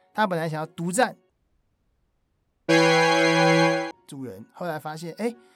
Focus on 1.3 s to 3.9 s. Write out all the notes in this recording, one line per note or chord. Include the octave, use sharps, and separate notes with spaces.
E3 B4 C#5 G5 G#5 C7